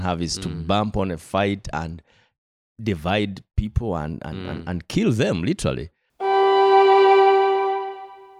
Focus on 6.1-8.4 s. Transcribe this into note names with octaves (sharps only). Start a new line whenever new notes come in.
G4 B5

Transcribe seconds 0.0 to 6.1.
have is to Mm. bump on a fight and divide people and and, and Mm. and kill them literally